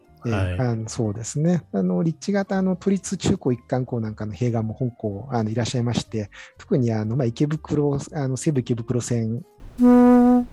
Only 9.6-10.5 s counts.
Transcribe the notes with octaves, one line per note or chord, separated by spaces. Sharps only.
B3